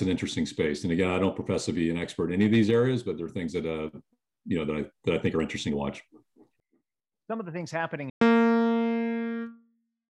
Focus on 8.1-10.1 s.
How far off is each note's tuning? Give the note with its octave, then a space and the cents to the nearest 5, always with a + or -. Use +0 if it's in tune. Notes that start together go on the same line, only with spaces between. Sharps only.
A#3 -20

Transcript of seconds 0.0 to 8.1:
an interesting space. And again, I don't profess to be an expert in any of these areas, but there are things that, uh, you know, that I, that I think are interesting to watch some of the things happening